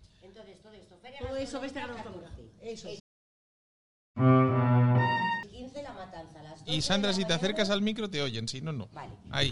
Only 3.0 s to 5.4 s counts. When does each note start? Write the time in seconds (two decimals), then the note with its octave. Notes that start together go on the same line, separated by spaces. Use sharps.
4.18 C3
4.51 B2
4.98 A#5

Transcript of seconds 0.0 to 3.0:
Entonces, todo esto, feria Todo eso. 14. Eso es.